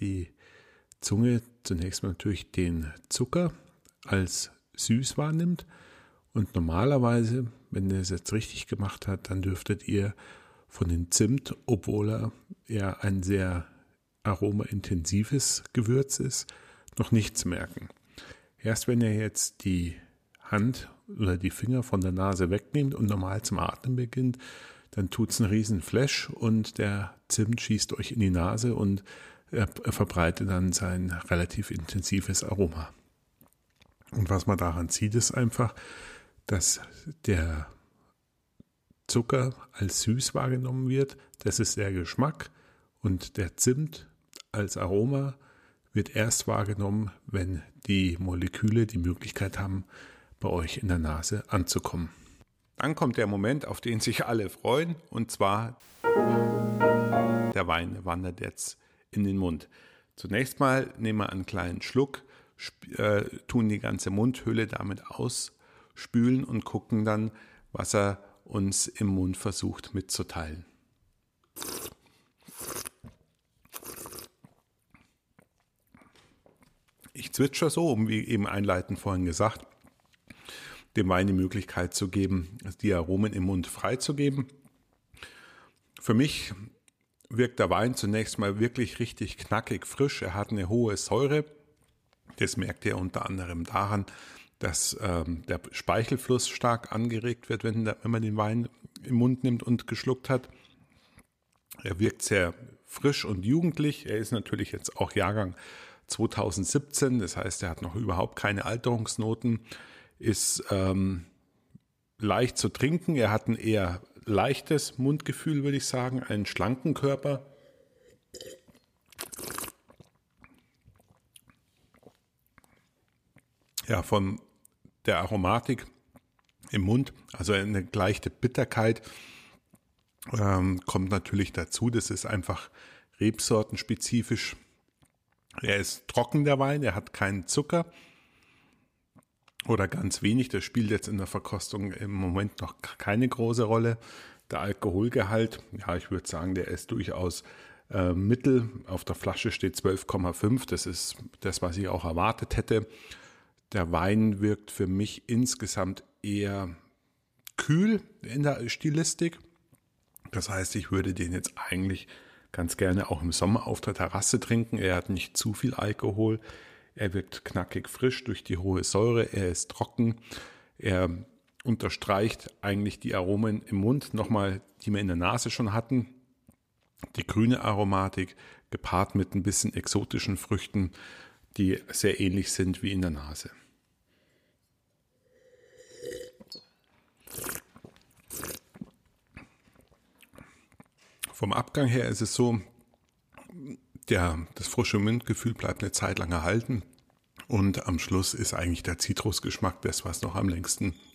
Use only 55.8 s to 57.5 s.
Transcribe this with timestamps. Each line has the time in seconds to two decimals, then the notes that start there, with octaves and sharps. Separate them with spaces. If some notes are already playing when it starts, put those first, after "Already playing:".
56.04 A#4
56.15 A#2 G#3 G#4
56.32 A#4
56.48 A#2 G#3
56.80 A#2 G#3 A#4 D#5
57.12 A#2 G#3 C#5 F5